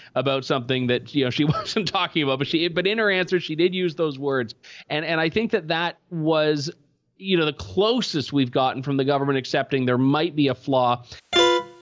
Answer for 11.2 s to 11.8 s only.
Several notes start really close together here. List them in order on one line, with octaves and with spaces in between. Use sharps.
F5 F4 B4